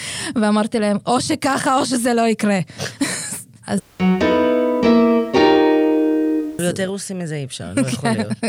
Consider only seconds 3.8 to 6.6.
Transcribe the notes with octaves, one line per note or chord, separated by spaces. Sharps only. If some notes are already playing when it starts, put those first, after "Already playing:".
F#3
B3 D#4 E4 A4
A#3 E4 E5
D#4 F4 G4 A#4 C#5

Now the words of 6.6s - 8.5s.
יותר רוסים מזה אי אפשר, לא יכול להיות.